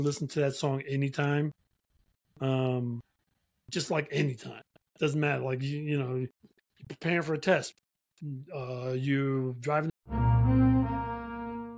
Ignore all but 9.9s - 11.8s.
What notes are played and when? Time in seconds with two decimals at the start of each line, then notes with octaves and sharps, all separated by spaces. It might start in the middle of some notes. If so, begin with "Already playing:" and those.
10.09 C2 A#2 A#3
10.46 C4
10.83 A#3